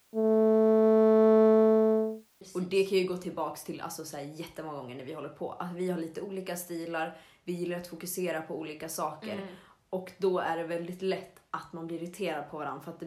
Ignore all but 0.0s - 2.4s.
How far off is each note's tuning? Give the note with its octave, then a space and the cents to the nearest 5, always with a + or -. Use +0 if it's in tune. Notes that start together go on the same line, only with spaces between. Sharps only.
A3 -5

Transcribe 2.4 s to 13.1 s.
Och det kan ju gå tillbaks till alltså, så här, jättemånga gånger när vi håller på. Att vi har lite olika stilar, vi gillar att fokusera på olika saker. Mm. Och då är det väldigt lätt att man blir irriterad på varandra för att det